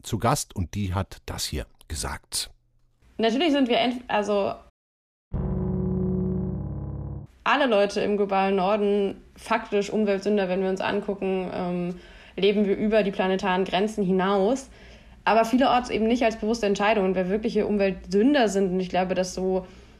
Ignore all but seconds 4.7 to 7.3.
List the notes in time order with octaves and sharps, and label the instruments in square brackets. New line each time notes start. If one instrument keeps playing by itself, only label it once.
[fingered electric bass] G#1 C#2 [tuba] F#3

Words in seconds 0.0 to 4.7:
zu Gast und die hat das hier gesagt. Natürlich sind wir, also